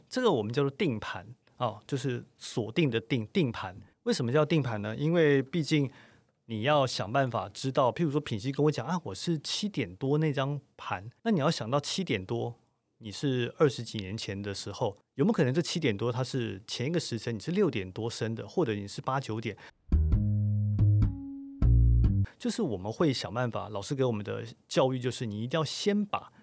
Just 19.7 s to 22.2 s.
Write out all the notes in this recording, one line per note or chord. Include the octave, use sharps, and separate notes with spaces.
D#2
G#2
G#2
C#4
A#1
G2